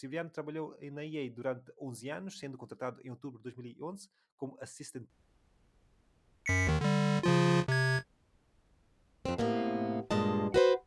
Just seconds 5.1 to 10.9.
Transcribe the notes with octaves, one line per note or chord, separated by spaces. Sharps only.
F#2 B6 C#7
D#2 D#3
D3 G3
C#3 F3 F4
C3 G#6
F2 C4
A2 C3 A#3 B3
G2 A#2 G#3 D#5 A5
F#4 B4 C5